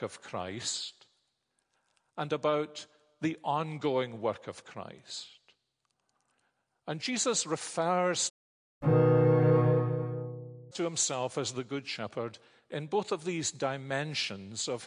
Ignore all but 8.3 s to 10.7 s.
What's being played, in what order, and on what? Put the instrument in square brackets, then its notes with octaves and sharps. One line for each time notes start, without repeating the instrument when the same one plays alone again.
[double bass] B2 D#3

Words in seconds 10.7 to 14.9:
to himself as the Good Shepherd in both of these dimensions of